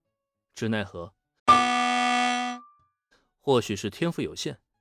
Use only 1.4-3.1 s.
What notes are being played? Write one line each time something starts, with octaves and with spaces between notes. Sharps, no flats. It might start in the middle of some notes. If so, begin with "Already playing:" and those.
B3 D6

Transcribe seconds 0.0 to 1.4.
只奈何。